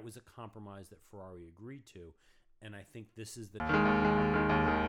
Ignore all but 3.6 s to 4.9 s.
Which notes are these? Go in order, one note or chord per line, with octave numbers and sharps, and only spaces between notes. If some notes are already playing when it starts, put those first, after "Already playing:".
Already playing: D#2
D#3 G#3
D#2
D#3 G#3
D#2
D#3 G#3
D#2
D#3 G#3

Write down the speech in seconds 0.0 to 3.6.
was a compromise that Ferrari agreed to, and I think this is the